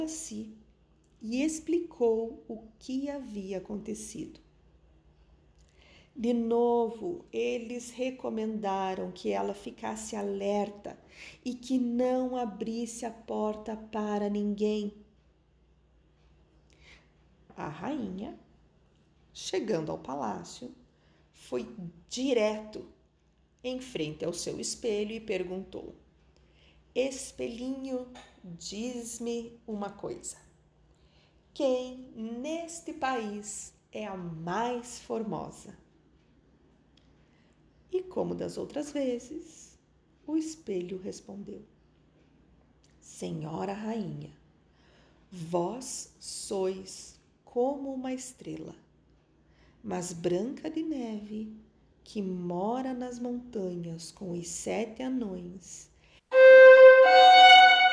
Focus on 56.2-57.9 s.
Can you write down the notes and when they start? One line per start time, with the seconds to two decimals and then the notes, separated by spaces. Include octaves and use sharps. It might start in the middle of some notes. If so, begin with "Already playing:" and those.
56.34 C5
57.06 F#5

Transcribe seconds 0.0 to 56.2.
a si e explicou o que havia acontecido. De novo, eles recomendaram que ela ficasse alerta e que não abrisse a porta para ninguém. A rainha, chegando ao palácio, foi direto em frente ao seu espelho e perguntou: Espelhinho, diz-me uma coisa. Quem neste país é a mais formosa? E como das outras vezes, o espelho respondeu: Senhora Rainha, vós sois como uma estrela, mas Branca de Neve, que mora nas montanhas com os sete anões,